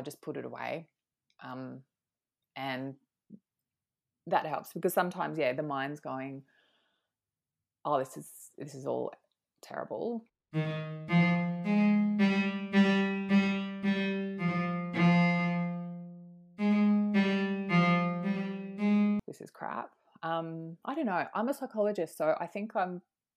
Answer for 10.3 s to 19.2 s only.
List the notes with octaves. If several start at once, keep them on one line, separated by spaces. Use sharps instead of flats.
D#3
F3
G#3
G3
G3
G3
G3
F3
F3
G#3
G3
F3
G3
G#3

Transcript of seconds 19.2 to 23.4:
This is crap. Um, I don't know. I'm a psychologist, so I think I'm